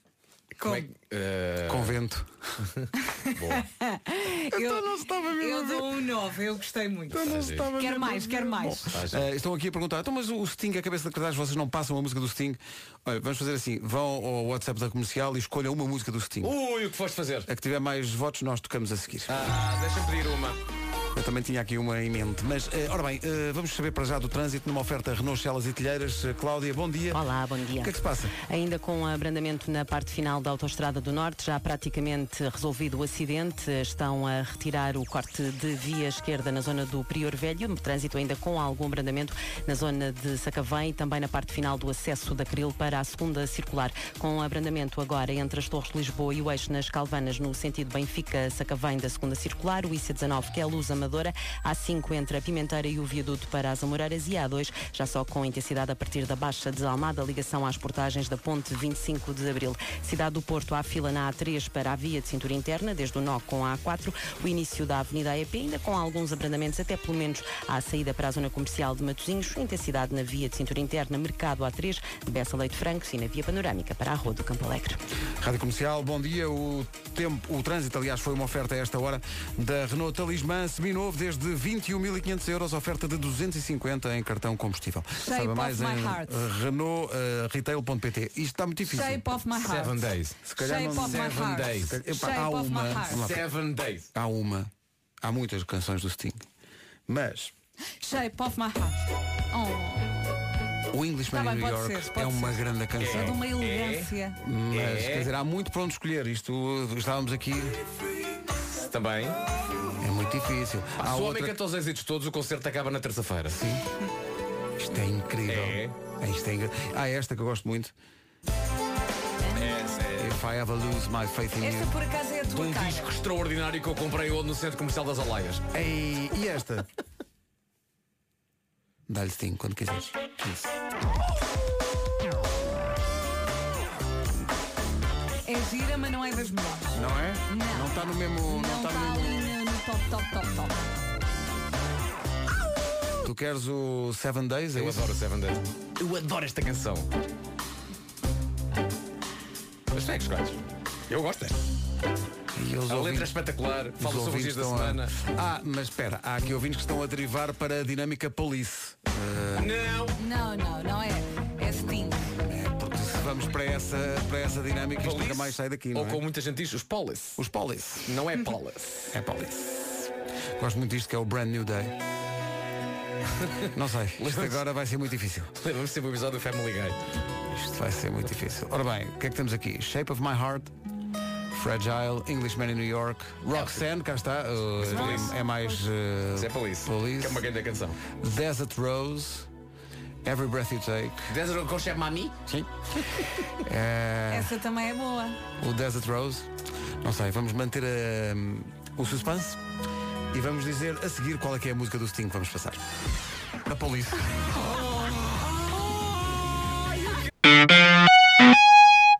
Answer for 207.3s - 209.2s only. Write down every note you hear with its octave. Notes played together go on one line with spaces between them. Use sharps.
D3
F3
F#5
B2
G#5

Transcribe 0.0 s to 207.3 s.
Como é que, eh, Com vento. Eu, eu dou um 9, eu gostei muito. Quero mais, quero mais. Eh, estão aqui a perguntar, então mas o Sting, a cabeça de cartaz, vocês não passam a música do Sting? Olha, vamos fazer assim, vão ao WhatsApp da comercial e escolham uma música do Sting. Ui, o que foste fazer? A que tiver mais votos, nós tocamos a seguir. Ah, deixa-me pedir uma. Também tinha aqui uma em mente. Mas, eh, ora bem, eh, vamos saber para já do trânsito numa oferta Renault Celas e Telheiras. Eh, Cláudia, bom dia. Olá, bom dia. O que é que se passa? Ainda com abrandamento na parte final da Autostrada do Norte, já praticamente resolvido o acidente, estão a retirar o corte de via esquerda na zona do Prior Velho, trânsito ainda com algum abrandamento na zona de Sacavém, também na parte final do acesso da Cril para a segunda circular, com abrandamento agora entre as Torres de Lisboa e o eixo nas Calvanas no sentido Benfica-Sacavém da segunda circular, o IC19 que é a Luz Amadora, A5 entre a Pimenteira e o viaduto para as Amoreiras e a A2 já só com intensidade a partir da Baixa de Almada, ligação às portagens da Ponte 25 de Abril. Cidade do Porto, há fila na A3 para a via de cintura interna, desde o nó com a A4, o início da Avenida AEP, ainda com alguns abrandamentos, até pelo menos à saída para a zona comercial de Matosinhos, intensidade na via de cintura interna, Mercado A3, de Bessa Leite Francos e na via panorâmica para a Rua do Campo Alegre. Rádio Comercial, bom dia. O tempo, o trânsito, aliás, foi uma oferta a esta hora da Renault Talismã seminovo desde 21.500 euros, oferta de 250 em cartão combustível. Shape Saiba of mais my em heart. Renault eh, retail.pt. Isto está muito difícil. Shape of my heart. Seven days. Se calhar Shape não- of my Seven heart. days. Epá, há of uma, my. Seven days. há uma, há muitas canções do Sting, mas Shape of my heart. O Englishman Tá in New York ser, é uma ser. grande Oh, é canção. de uma elegância. Mas, É. quer dizer, há muito para onde escolher. Isto, estávamos aqui, Também. é muito difícil. Há Há o homem outra... canta os êxitos todos, o concerto acaba na terça-feira. Sim. Isto é incrível. É. Isto é incrível. Há esta que eu gosto muito. É, If I ever lose my faith in Esta you. por acaso é a De tua um cara. disco extraordinário que eu comprei ontem no centro comercial das Alaias. Ei, e esta? Dá-lhe Sting quando quiseres. Isso. É gira, mas não é das melhores. Não é? Não. Não está no mesmo. Não, está no mesmo. ali no, no top, top, top, top. queres o Seven Days? É Eu isso? adoro o Seven Days. Eu adoro esta canção. Mas tu é que escolhes. Eu gosto desta. E A ouvintes- letra é espetacular, fala os sobre os dias ouvintes da estão a- semana. Ah, mas espera, há aqui ouvintes que estão a derivar para a dinâmica police. Uh, Não! Não, não, não é. É Sting. porque se vamos para essa, para essa dinâmica, isto nunca mais sai daqui, Ou não é? como muita gente diz, os Police. Os police. Não é Police. É police. Gosto muito disto que é o Brand New Day. Não sei, isto agora vai ser muito difícil. Lembra-me sempre o episódio do Family Guy. Isto vai ser muito difícil. Ora bem, o que é que temos aqui? Shape of My Heart, Fragile, Englishman in New York, Roxanne, cá está, uh, Police. é mais uh, é Police. Police. Que é uma grande canção. Desert Rose, Every Breath You Take. Desert com Chef Mami? Sim. É, Essa também é boa. o Desert Rose. Não sei, vamos manter uh, o suspense e vamos dizer a seguir qual é que é a música do Sting que vamos passar. A Police.